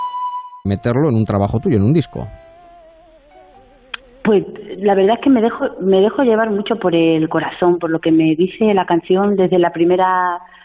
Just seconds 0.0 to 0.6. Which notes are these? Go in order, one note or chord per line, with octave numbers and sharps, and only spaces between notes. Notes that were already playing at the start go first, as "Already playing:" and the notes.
Already playing: B5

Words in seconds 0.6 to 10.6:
meterlo en un trabajo tuyo, en un disco? Pues la verdad es que me dejo, me dejo llevar mucho por el corazón, por lo que me dice la canción desde la primera